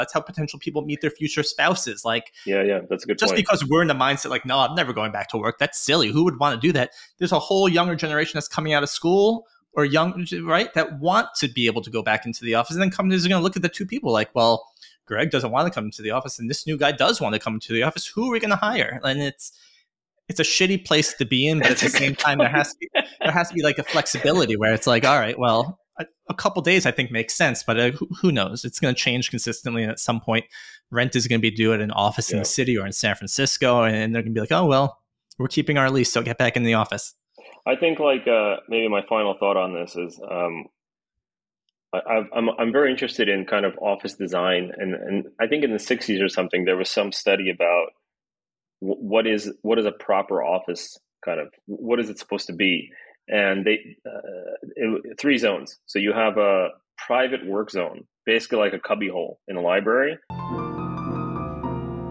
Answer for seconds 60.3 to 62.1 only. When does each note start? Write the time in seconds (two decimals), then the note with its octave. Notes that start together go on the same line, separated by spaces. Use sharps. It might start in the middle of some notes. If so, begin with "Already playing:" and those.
Already playing: F1 A5
60.39 C6
60.48 F2 C3 D#3 A#3
60.58 D6
60.78 F1 D#6
60.97 D6
61.07 F2 C3 D#3 A#3
61.16 D#6
61.36 D2 D6
61.63 C3 F3 A#3 A#5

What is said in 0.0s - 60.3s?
That's how potential people meet their future spouses. Like Yeah, yeah, that's a good just point. because we're in the mindset like, no, I'm never going back to work. That's silly. Who would want to do that? There's a whole younger generation that's coming out of school or young right that want to be able to go back into the office and then companies are going to look at the two people like well greg doesn't want to come to the office and this new guy does want to come to the office who are we going to hire and it's it's a shitty place to be in, but at the same time, there has to be, there has to be like a flexibility where it's like, all right, well, a, a couple days I think makes sense, but uh, who, who, knows? It's going to change consistently, and at some point, rent is going to be due at an office yeah. in the city or in San Francisco, and they're going to be like, oh well, we're keeping our lease, so get back in the office. I think like uh, maybe my final thought on this is um, I, I'm I'm very interested in kind of office design, and and I think in the '60s or something there was some study about what is what is a proper office kind of what is it supposed to be? And they uh, it, three zones. So you have a private work zone basically like a cubby hole in a library.